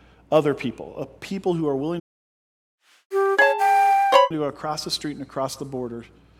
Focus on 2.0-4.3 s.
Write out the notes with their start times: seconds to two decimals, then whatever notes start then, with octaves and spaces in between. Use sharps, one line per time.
3.12 G4
3.38 G#4 C#5 A5
3.59 G5
4.12 C5 C#5 B5